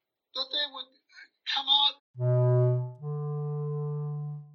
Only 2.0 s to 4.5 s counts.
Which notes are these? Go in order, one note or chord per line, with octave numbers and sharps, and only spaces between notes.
B2
D3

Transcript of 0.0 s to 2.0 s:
that they would come out